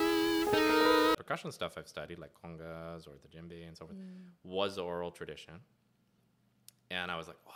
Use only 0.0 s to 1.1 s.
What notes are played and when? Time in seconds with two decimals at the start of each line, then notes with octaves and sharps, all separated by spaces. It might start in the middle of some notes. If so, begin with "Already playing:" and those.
Already playing: E4 G#4
0.47 G#4
0.53 D#4 A4
0.70 A#4
0.81 A#4
0.85 B4